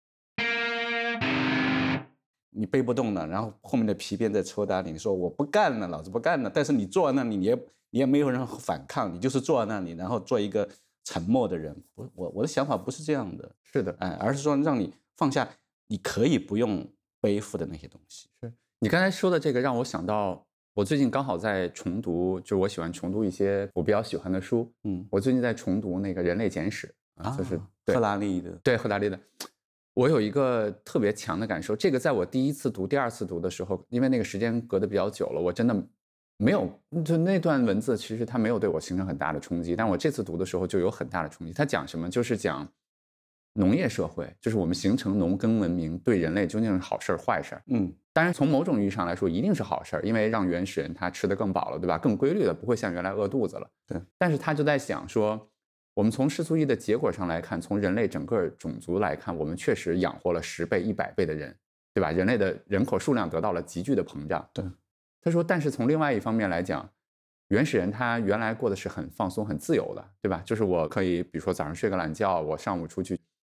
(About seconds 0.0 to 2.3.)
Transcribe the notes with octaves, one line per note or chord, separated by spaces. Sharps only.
A#3
C3 D#3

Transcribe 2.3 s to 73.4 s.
你背不动了，然后后面的皮鞭在抽打你，你说我不干了，老子不干了，但是你坐在那里，你也你也没有任何反抗，你就是坐在那里，然后做一个沉默的人。我我我的想法不是这样的，是的。哎，而是说让你放下，你可以不用背负的那些东西。是你刚才说的这个让我想到，我最近刚好在重读，就是我喜欢重读一些我比较喜欢的书。嗯我最近在重读那个《人类简史》啊，就是对赫拉利的，对赫拉利的。我有一个特别强的感受，这个在我第一次读、第二次读的时候，因为那个时间隔得比较久了，我真的没有就那段文字，其实它没有对我形成很大的冲击。但我这次读的时候就有很大的冲击。它讲什么？就是讲农业社会，就是我们形成农耕文明对人类究竟是好事儿、坏事儿。嗯当然，从某种意义上来说，一定是好事儿，因为让原始人他吃得更饱了，对吧？更规律了，不会像原来饿肚子了。对。但是他就在想说，我们从世俗义的结果上来看，从人类整个种族来看，我们确实养活了十倍、一百倍的人，对吧？人类的人口数量得到了急剧的膨胀。对。他说，但是从另外一方面来讲，原始人他原来过的是很放松、很自由的，对吧？就是我可以，比如说早上睡个懒觉，我上午出去